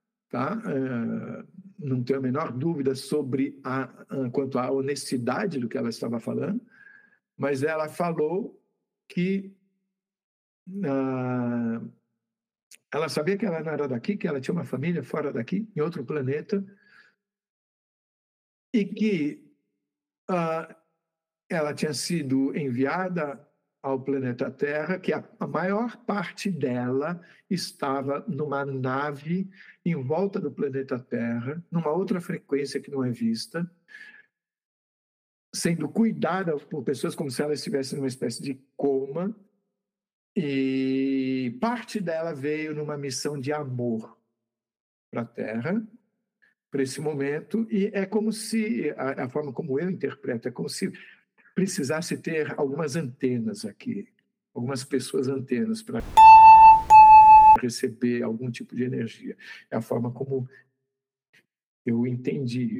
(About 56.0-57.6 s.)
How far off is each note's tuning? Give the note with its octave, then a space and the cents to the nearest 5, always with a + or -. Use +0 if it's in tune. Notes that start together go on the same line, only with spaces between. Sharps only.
A5 +10
A5 -25